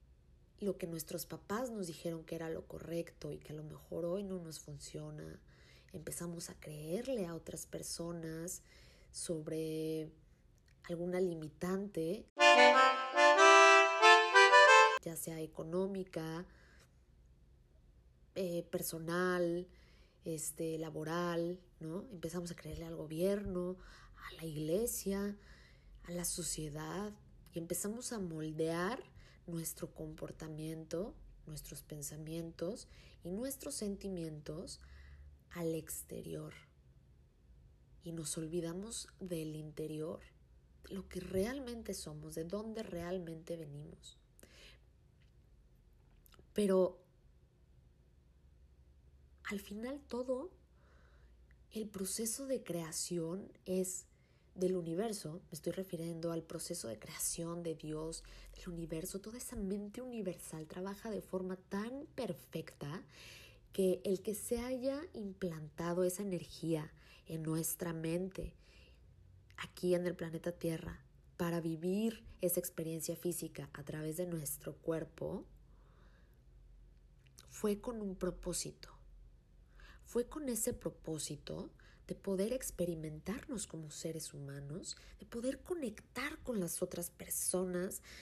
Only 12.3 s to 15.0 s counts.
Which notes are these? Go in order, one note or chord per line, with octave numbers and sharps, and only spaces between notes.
D4 F4
B3 D4
C4
D4 F4
E4 G4
F4 A4
G4 B4
B4 D5
A4 C5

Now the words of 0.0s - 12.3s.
lo que nuestros papás nos dijeron que era lo correcto y que a lo mejor hoy no nos funciona. Empezamos a creerle a otras personas sobre alguna limitante,